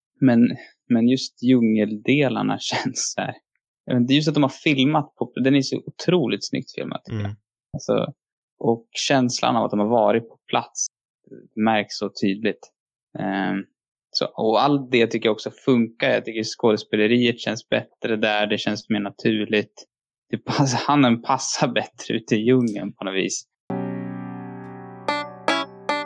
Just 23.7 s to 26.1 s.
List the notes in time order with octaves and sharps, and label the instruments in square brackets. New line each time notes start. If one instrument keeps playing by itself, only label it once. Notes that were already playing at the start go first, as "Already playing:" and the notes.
Already playing: [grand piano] B2 F#3 C#4 G4
[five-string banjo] D4
C#4 E4
D4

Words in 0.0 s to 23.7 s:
Men, men just djungeldelarna känns så här. vet inte, just att de har filmat på, den är så otroligt snyggt filmad. Mm. Alltså, och känslan av att de har varit på plats märks så tydligt. Ehm, så, och allt det tycker jag också funkar. Jag tycker skådespeleriet känns bättre där, det känns mer naturligt. Det passar, han passar bättre ute i djungeln på något vis.